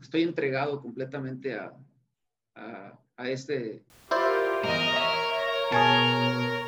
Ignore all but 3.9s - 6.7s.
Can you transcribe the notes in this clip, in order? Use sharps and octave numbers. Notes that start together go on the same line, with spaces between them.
E4 F4 G4 A#4 C5 D5
E2 G#2 A#4 D#5
C#5 E5
B2 G#4 A#4 G#5 A5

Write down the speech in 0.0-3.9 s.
estoy entregado completamente a, este,